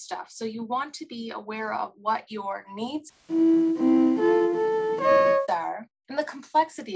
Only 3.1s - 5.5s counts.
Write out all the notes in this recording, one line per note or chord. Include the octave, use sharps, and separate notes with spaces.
E4
C4 E4
F4 A4
A4
C#5 D#5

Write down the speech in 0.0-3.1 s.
stuff. So you want to be aware of what your needs